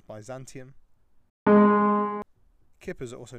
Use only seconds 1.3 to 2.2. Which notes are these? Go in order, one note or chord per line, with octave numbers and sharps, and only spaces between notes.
G#3